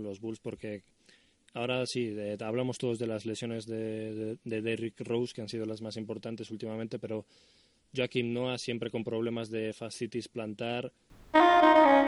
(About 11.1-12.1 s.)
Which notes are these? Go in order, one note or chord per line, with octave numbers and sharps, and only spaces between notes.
D#4
F4
D#4
D#4
C#4